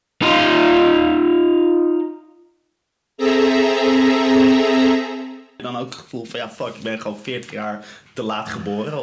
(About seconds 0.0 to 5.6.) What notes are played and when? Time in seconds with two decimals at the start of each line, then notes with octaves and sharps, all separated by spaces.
0.22 D#4 F4
3.18 C4 G#4 A4 E5 A#5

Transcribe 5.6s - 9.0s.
je dan ook het gevoel van, ja, fuck, ik ben gewoon 40 jaar te laat geboren?